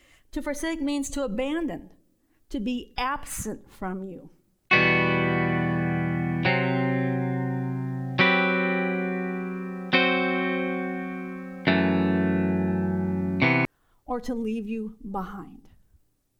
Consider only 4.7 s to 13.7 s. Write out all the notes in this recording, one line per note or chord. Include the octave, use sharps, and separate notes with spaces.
E2 B2 G3 B3 F#4
C3 F#3 C4
F#3 C4 G4 B4
F#3 C4 F#4 C5
F#2 E3 A3
C3 E3 B3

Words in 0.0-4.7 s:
To forsake means to abandon, to be absent from you,